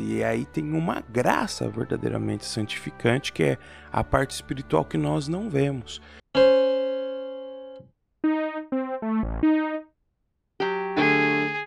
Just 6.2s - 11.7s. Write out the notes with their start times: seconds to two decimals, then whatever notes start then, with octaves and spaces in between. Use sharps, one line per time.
6.35 C#4 C5
8.24 D#4
8.72 C4
9.02 A3
9.23 A1
9.43 D#4
10.60 F#3 G4
10.96 D3 A3 G#4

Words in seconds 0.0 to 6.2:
e aí tem uma graça verdadeiramente santificante que é a parte espiritual que nós não vemos.